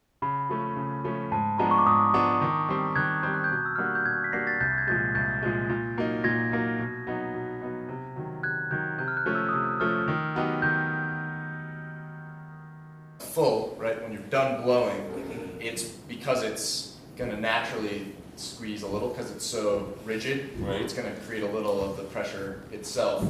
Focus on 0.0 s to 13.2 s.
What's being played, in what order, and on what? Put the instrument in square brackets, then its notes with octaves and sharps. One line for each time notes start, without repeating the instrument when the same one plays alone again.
[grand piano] C#3 [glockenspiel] B5
[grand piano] F3 A3 C#4
C#3
F3 A3 C#4
[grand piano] G#2 [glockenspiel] A5
[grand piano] F3 G#3 B3 D4 [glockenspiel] A#5
[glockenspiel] C#6
D6
[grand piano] G#2 [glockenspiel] D#6
[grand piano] F3 G#3 B3 D4
D#3
G3 C4
[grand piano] D#3 [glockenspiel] F#6 G#6
[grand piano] G3 C4 [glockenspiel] G6
[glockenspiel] F#6
G6
[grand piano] B2
[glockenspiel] E6
[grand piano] G3 A#3 D4 F#4 [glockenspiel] F6
[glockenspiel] F#6
G6
[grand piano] B2 [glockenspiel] F#6 G#6
[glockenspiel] B6
[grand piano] G3 A#3 D4 F#4 [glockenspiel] A#6 C7
[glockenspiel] A6 B6
[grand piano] C2 [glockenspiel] G6 A6
[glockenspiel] G#6
[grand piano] A#2 F3 G#3 [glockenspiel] G6 A6
[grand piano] C2 [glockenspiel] G6 A6
[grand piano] A#2 F3 G#3
A#2
F#3 A#3 D#4
[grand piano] A#2 [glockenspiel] G#6 A#6
[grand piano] F#3 A#3 D#4
B2
F#3 B3 D#4
B2
F#3 B3 D#4
C3
D#3 F#3
[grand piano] C3 [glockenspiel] F#6 G#6
[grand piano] D#3 F#3 [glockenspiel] G6
[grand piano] C3 [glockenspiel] G6
[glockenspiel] F6
F#6
[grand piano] F3 A3 C#4
[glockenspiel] E6
D#6
[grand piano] C3 [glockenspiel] E6
[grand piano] F3 A3 C#4 [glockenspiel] F6
[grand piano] D#3
F#3 B3 D#4 G4
[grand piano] D#3 [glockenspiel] G6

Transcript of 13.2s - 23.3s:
full, right? When you're done blowing, it's because it's gonna naturally squeeze a little because it's so rigid. Right. It's gonna create a little of the pressure itself.